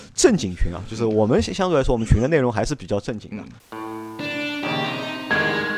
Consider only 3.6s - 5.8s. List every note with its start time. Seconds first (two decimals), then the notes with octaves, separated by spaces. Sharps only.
3.72 A2
4.20 D4
4.63 A#1 D#2 C#3 G4
4.84 C3 D#4
5.31 A2 D#3 G3 G#3 G#6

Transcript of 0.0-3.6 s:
正经群啊，就是我们相对来说，我们群的内容还是比较正经的，